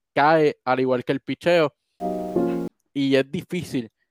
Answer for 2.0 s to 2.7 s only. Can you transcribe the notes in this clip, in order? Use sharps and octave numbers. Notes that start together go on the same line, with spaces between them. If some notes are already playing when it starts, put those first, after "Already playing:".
Already playing: F#3 B3 D#4 G4 F5
F3 A#3 C#4 F4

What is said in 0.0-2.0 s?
cae al igual que el picheo